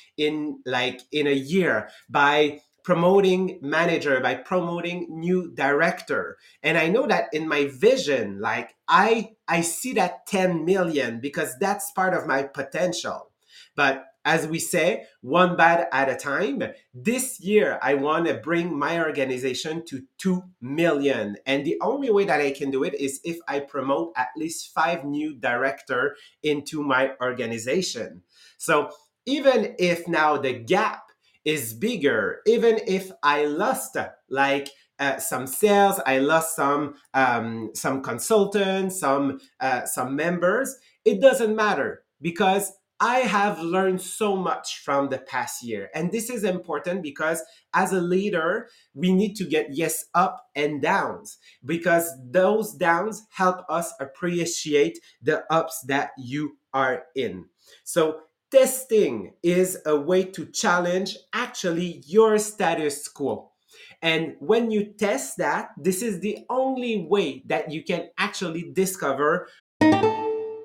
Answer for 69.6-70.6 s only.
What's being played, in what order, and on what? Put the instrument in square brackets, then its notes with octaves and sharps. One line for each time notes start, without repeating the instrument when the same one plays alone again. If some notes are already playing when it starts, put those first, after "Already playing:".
[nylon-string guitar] D#4
G4
A4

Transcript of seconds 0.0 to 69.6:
in like in a year by promoting manager by promoting new director. And i know that in my vision like i i see that 10 million because that's part of my potential. But as we say one bad at a time this year i want to bring my organization to 2 million. And the only way that i can do it is if i promote at least five new director into my organization. So even if now the gap is bigger, even if I lost like uh, some sales, I lost some um, some consultants, some uh, some members. It doesn't matter because I have learned so much from the past year, and this is important because as a leader, we need to get yes up and downs because those downs help us appreciate the ups that you are in. So testing is a way to challenge actually your status quo. And when you test that, this is the only way that you can actually discover